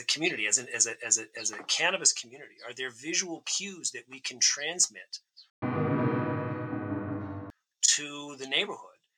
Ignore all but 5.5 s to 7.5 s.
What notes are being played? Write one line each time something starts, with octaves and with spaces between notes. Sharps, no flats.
G#2 B2
B2 D#3
A#2 C#3
B2 D#3
G#2
G2
G2